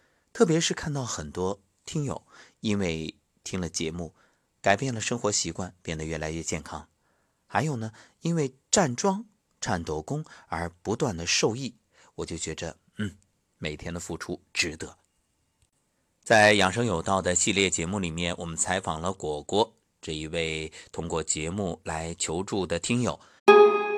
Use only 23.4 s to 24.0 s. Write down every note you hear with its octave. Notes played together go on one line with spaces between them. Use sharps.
G#4